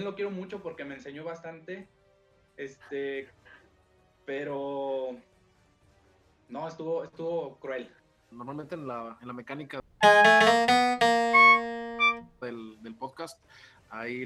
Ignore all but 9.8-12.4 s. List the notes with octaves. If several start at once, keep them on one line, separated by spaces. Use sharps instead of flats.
G#3 G#5
A3
A3
A#3
B3
A#3
C#6
D6